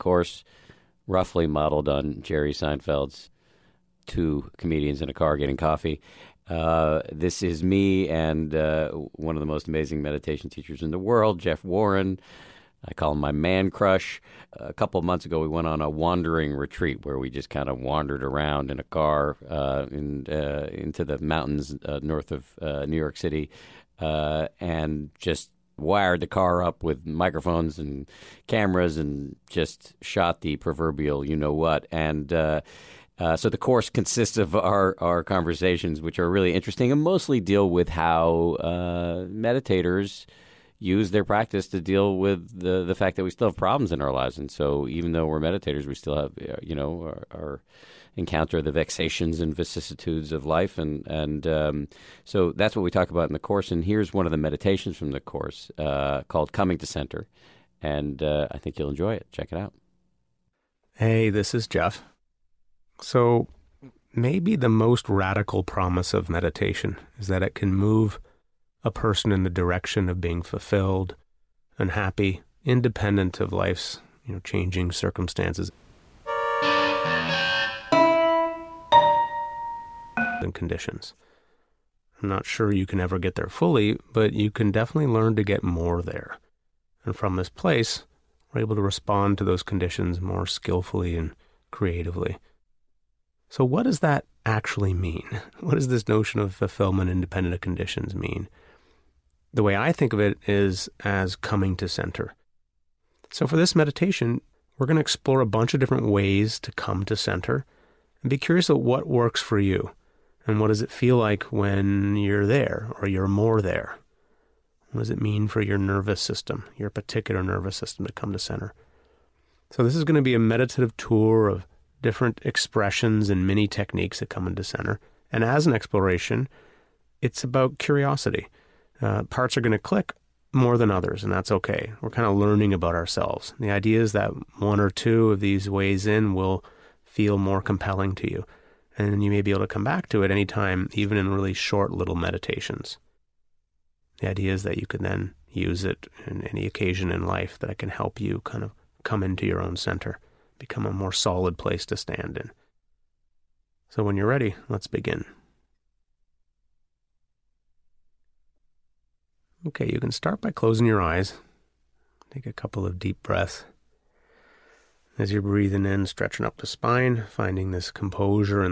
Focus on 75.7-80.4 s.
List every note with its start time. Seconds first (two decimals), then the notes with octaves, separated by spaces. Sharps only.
76.26 A#4 C#5 D5
76.63 D4 B4
77.05 E2
77.29 C#5 G5
77.92 E4
78.92 D5 A#5
80.17 A#3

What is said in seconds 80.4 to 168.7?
and conditions. I'm not sure you can ever get there fully, but you can definitely learn to get more there. And from this place, we're able to respond to those conditions more skillfully and creatively. So, what does that actually mean? What does this notion of fulfillment independent of conditions mean? The way I think of it is as coming to center. So, for this meditation, we're going to explore a bunch of different ways to come to center and be curious about what works for you and what does it feel like when you're there or you're more there. What does it mean for your nervous system, your particular nervous system to come to center? So, this is going to be a meditative tour of different expressions and mini techniques that come into center. And as an exploration, it's about curiosity. Uh, parts are going to click more than others, and that's okay. We're kind of learning about ourselves. The idea is that one or two of these ways in will feel more compelling to you. And you may be able to come back to it anytime, even in really short little meditations. The idea is that you can then use it in any occasion in life that it can help you kind of come into your own center become a more solid place to stand in. So when you're ready, let's begin. Okay, you can start by closing your eyes. Take a couple of deep breaths. As you're breathing in, stretching up the spine, finding this composure in